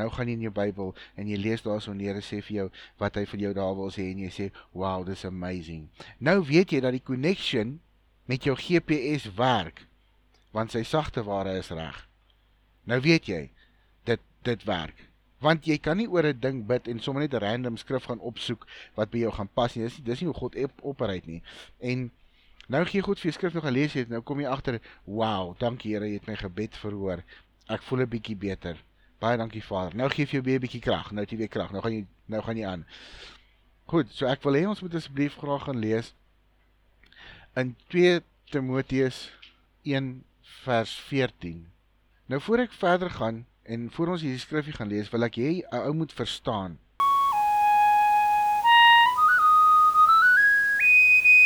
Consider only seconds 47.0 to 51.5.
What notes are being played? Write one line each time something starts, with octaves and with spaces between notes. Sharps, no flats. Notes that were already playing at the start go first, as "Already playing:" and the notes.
Already playing: C#6
G#5
A#5
B5
D#6
F#6
D#6
D#6
E6
F#6
G#6
D#7
D#7